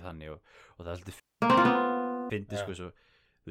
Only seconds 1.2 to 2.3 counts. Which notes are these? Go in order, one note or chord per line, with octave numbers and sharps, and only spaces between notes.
A#3
C4
F4
B3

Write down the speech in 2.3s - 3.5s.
fyndið sko svo, þú